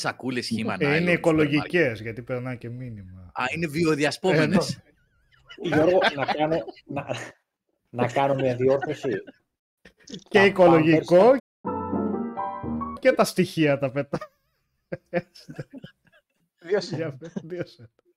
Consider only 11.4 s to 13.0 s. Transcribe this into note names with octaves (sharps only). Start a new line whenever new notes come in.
F#2 A3 B4 A5 E6
F#3 G#3 A3 C#4 F4 G#4
A#3 G4
D5 G5 B5 C6
D#2 A#3
C#6